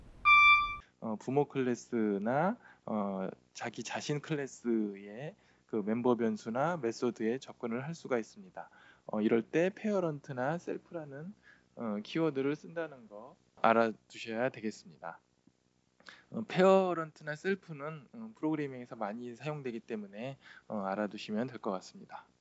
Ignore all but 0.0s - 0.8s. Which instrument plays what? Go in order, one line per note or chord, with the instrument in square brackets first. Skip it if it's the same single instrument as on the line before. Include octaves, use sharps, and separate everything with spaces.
[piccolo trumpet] D6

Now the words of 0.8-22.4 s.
어, 부모 클래스나 어, 자기 자신 클래스의 그 멤버 변수나 method에 접근을 할 수가 있습니다. 어, 이럴 때 parent나 self라는 어, 키워드를 쓴다는 거 알아두셔야 되겠습니다. 어, parent나 self는 음, 프로그래밍에서 많이 사용되기 때문에 어, 알아두시면 될 것 같습니다.